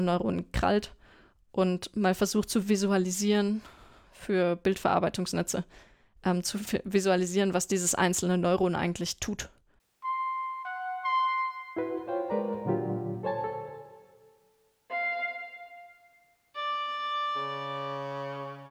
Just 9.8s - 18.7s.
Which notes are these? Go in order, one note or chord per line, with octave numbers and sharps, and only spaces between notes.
C6
F#5
C6
E4 F#4 B4
F4 C5 C#5 F5 G5
G#3 A#4 B4 D5 A#5
A#2 D3 F#3 F4 G4
A4 C5 C#5 G#5 A5
A4
F5
D5
C#3